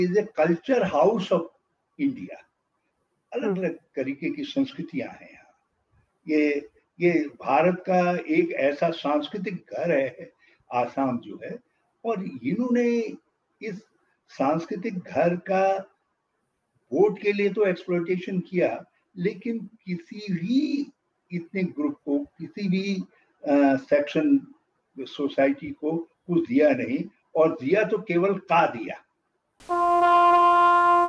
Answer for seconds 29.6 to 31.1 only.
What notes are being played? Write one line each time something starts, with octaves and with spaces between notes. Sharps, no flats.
F4
F4
F4